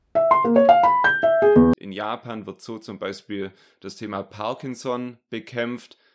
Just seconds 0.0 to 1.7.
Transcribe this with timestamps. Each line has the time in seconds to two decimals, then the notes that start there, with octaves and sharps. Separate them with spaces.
0.15 E5
0.31 C6
0.44 A#3
0.56 C#5
0.69 F5
0.83 B5
1.04 G6
1.23 E5
1.42 G#4
1.56 E2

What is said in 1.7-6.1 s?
In Japan wird so zum Beispiel das Thema Parkinson bekämpft,